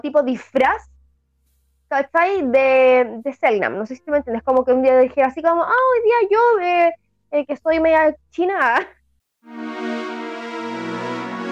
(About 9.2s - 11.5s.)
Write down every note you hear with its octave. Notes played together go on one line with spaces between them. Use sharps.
A#3 D#4 F#4
A#3 E4 A#4
B2 F#3 B3 E4 A#4
A#3 C#4 F#4 C#5